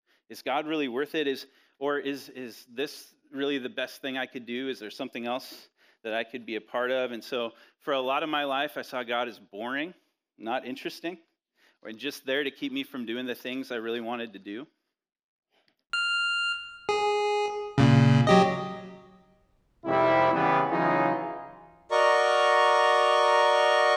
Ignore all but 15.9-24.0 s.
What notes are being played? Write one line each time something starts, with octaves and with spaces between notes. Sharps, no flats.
F6
G#4
A#2 C#3
F#3 G4 D#5
G#1 F2 C3 G3 E4
C#3 E3 G3 B3
C#3 E3 F#3 D#4 F4 G#4
F#4 A#4 D5 D#5 A#5 C#6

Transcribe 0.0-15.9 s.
Is God really worth it? Is, or is, is this really the best thing I could do? Is there something else that I could be a part of? And so for a lot of my life, I saw God as boring, not interesting, or just there to keep me from doing the things I really wanted to do.